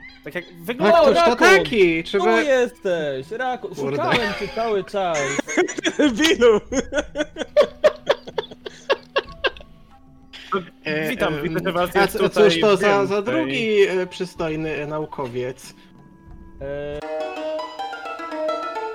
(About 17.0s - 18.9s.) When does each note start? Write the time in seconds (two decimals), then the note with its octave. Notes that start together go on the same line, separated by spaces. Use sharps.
17.02 D#3
17.20 F#4
17.36 D#4
17.59 B5
17.79 G5
17.93 F5
18.05 E5
18.19 E4
18.31 D#4
18.48 E5
18.63 F4
18.75 A4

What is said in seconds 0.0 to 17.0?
Tak jak wygląda. O, taki? Czy Tu wy... jesteś, Raku, Kurde. szukałem cię cały czas. Bilu! E, Witam, widzę, że was A tutaj cóż to za, za drugi e, przystojny naukowiec? E,